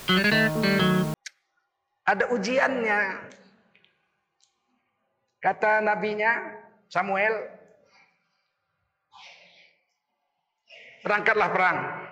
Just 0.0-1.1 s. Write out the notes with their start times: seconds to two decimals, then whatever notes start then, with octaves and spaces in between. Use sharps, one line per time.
0.09 F#3
0.17 G3
0.24 G#3
0.32 D#3 A3
0.55 A3
0.63 G3
0.79 D#3 F#3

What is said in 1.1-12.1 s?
ada ujiannya. Kata nabinya Samuel, Berangkatlah perang.